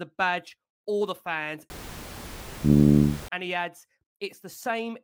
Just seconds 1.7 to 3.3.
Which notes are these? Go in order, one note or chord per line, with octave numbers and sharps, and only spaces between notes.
D2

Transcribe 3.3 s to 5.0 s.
And he adds, it's the same